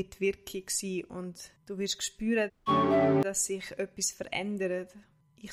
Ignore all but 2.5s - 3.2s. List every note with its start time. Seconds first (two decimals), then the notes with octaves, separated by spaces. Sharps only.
2.67 F#2 D3 A3 C#4 G4 C#6
2.90 E5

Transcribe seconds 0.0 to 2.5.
wird die Wirkung sein und du wirst spüren,